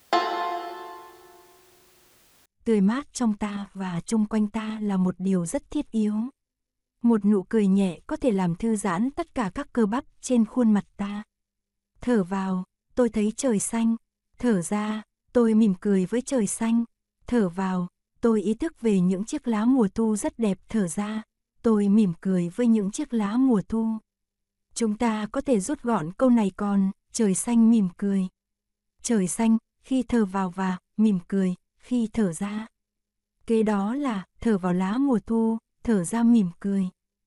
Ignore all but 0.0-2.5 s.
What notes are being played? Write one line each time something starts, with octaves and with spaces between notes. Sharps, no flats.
F4 F#4 A4 A5